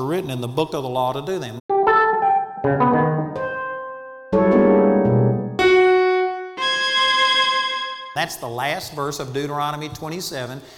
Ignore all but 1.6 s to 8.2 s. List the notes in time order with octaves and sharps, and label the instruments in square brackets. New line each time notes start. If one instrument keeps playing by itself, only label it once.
[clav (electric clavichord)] G4
A4
G5
C#3
B3
D#3
[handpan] C5
F#3 G3 E4 A4 C#5
G3 G#3 A#3 B3 D4 D#4
B2
[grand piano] F#4
[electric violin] C5 G#6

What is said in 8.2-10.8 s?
That's the last verse of Deuteronomy 27.